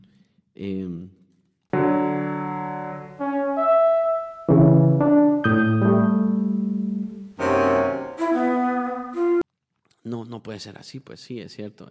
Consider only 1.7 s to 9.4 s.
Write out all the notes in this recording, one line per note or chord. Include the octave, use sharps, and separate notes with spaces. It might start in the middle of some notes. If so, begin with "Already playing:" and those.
D3 F#3
C#4
E5
C#3 E3
D4
A2 D#6 G6
G3 A3
F#2 C3 D#3 A#3 C#4 C#5
E4
B3
F4